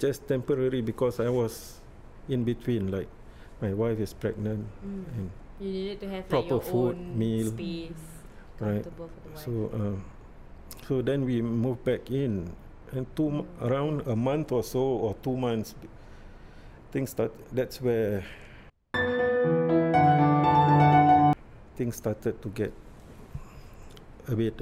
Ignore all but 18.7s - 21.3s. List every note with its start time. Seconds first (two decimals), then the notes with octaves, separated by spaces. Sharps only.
18.94 B3 A6
19.19 B3
19.44 E3
19.69 E4
19.94 D3 F#5
20.18 D4
20.43 D3 A5
20.55 A5
20.68 D3 A5
20.80 F#5
20.92 D3 F#5
21.09 F#5
21.18 D3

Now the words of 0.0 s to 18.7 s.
just temporary because I was in between. Like my wife is pregnant, Mm. and You needed to have like Proper your food, own meal. space, Right. for the wife. so uh, so then we moved back in. And two mo- around a month or so, or two months, things start. That's where